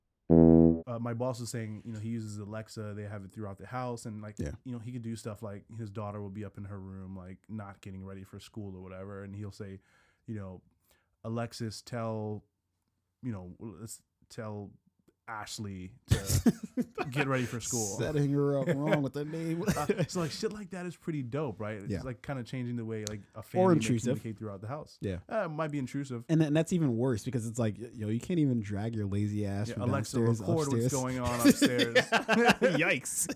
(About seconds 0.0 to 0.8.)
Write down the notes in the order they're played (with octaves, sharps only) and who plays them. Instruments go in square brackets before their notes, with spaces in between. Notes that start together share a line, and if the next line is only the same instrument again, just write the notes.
[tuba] E2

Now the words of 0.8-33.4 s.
uh, my boss was saying, you know, he uses Alexa. They have it throughout the house, and like, Yeah. you know, he could do stuff like his daughter will be up in her room, like not getting ready for school or whatever, and he'll say, you know, Alexis, tell, you know, let's tell Ashley to get ready for school. Setting her up wrong with the name. Uh, so like shit like that is pretty dope, right? It's Yeah. like kind of changing the way like a family may intrusive. communicate throughout the house. yeah. Uh, it might be intrusive. And, then that's even worse because it's like, yo, you can't even drag your lazy ass Yeah, from Alexa, record upstairs. what's going on upstairs. Yikes!